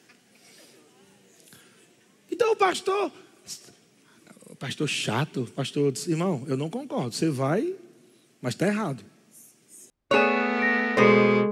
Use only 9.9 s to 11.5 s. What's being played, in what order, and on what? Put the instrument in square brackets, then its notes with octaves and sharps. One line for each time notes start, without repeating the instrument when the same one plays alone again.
[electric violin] A3 B3 [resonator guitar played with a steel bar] G#4 C#5 [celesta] F#6 E7
[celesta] A#6 D7
[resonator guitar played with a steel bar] B2 C5 [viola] G#3 [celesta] A4